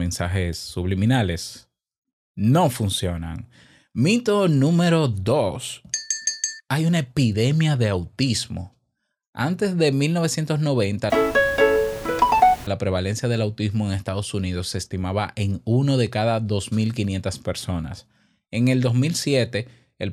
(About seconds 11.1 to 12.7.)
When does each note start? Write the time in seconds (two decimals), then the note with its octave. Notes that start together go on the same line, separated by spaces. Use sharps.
11.12 C#4 E4 A4 E5
11.35 C#5
11.58 C#4 E4 A4 C#5
12.05 E4 B4
12.22 B5
12.32 A5
12.42 F#5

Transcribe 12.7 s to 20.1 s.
la prevalencia del autismo en Estados Unidos se estimaba en uno de cada 2.500 personas. En el 2007, el